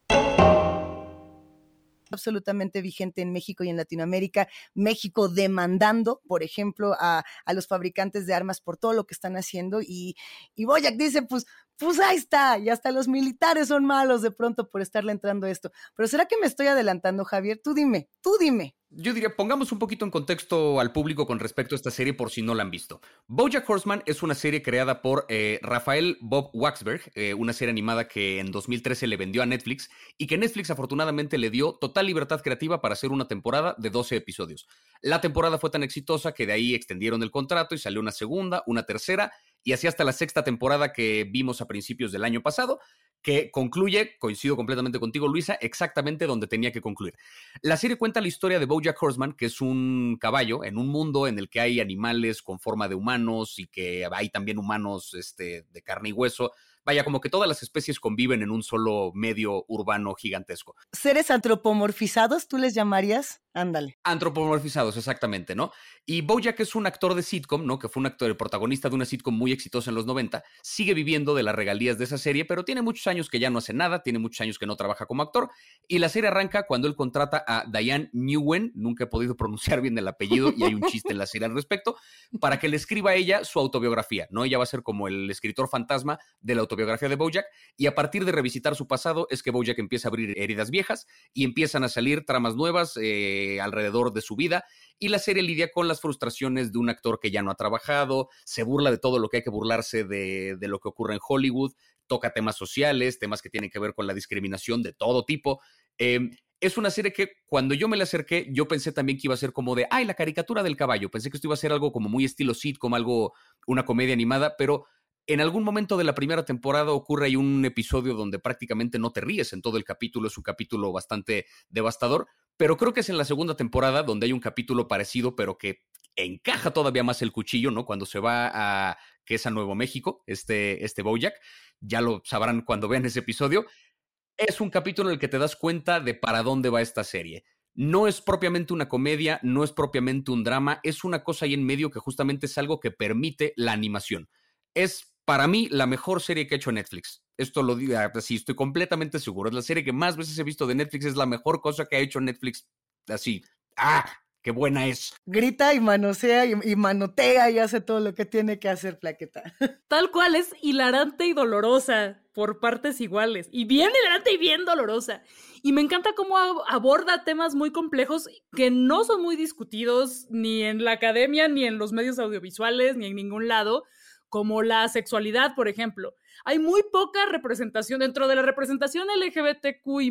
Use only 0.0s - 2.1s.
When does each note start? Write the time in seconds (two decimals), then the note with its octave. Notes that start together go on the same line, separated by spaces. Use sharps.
0.10 C#4 A4 B4 E5
0.39 F2 D#3 G3 C4